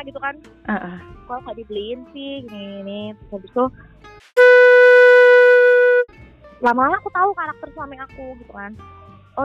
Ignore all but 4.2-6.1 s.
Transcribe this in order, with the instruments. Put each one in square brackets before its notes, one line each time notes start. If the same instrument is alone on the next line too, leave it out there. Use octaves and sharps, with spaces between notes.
[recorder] B4